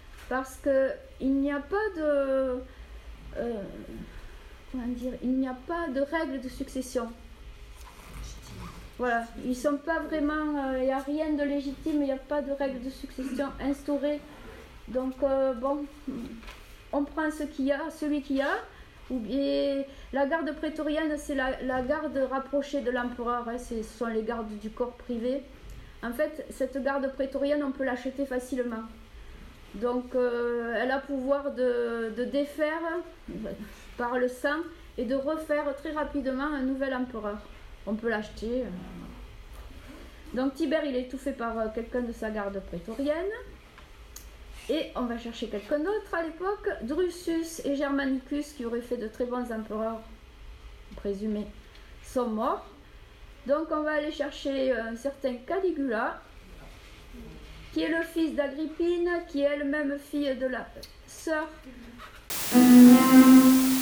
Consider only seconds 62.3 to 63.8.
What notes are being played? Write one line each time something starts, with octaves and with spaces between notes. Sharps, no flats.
B3
C4